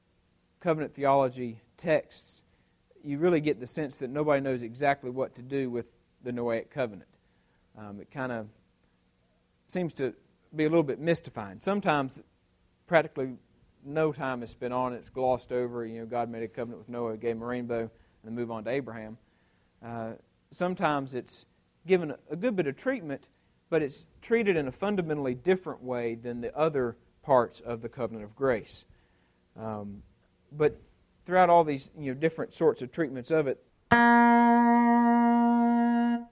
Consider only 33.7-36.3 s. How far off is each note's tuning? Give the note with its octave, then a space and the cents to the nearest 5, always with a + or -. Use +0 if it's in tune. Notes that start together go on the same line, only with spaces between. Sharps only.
A#3 +25